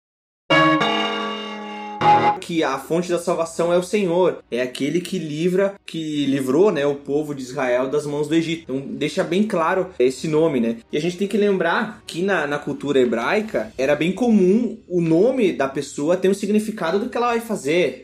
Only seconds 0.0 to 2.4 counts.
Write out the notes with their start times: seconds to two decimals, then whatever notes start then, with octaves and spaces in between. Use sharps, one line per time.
0.50 D3 D#4 C#5
0.81 G#3
2.01 D#2 A2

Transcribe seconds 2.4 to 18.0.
que a fonte da salvação é o Senhor, é aquele que livra, que livrou, né, o povo de Israel das mãos do Egito. Então deixa bem claro esse nome, né? E a gente tem que lembrar que na, na cultura hebraica era bem comum o nome da pessoa ter um significado do que ela vai fazer.